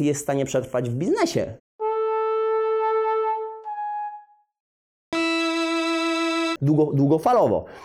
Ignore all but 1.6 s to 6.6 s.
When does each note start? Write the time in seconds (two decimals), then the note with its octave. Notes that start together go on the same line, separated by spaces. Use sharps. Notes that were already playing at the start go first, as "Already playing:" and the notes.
1.82 A4
3.66 G#5
5.13 E4 E6